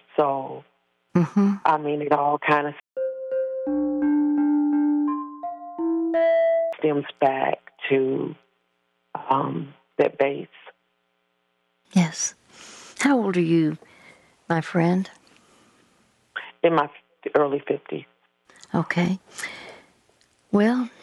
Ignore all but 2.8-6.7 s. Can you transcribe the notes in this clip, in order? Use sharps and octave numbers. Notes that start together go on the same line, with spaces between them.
C5
C5
D4
D4
D4
D4
C6
F5
E4
E5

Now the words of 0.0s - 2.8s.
So Mm-hmm. I mean, it all kind of